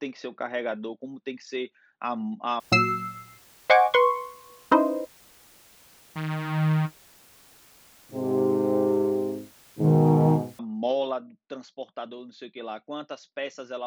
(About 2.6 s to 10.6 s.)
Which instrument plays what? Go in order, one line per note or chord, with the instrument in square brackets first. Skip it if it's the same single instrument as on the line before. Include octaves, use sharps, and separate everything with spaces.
[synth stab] A#2 F#3 E6 C7
C5 D#5 F#5 G#5 C#6 D6
B4 C6 C#6
C#4 D#4 E4 B4 C5 D#5
[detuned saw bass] D#3
[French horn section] G#2 C3
[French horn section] G#2 B2 [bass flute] D#3